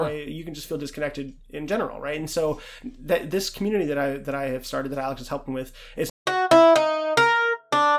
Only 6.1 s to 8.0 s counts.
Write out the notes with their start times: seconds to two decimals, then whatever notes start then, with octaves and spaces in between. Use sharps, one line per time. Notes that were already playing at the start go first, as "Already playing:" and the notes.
6.27 F#4
6.51 E4
6.76 D#4
7.17 A#4
7.72 D4